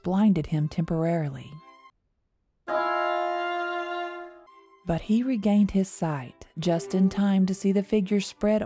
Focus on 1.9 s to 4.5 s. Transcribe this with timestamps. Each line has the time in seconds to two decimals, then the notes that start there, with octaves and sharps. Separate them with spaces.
2.68 E4 F4 D#5 G#5